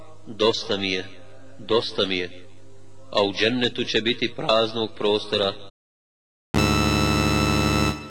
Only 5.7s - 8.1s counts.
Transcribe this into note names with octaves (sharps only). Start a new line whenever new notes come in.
D2 G#2 E6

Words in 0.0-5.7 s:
dosta mi je, dosta mi je, a u džennetu će biti praznog prostora,